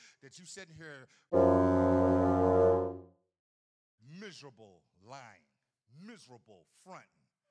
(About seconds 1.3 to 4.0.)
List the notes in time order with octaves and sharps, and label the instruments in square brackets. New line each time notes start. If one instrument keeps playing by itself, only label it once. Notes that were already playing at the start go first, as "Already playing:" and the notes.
[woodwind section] F#2 F3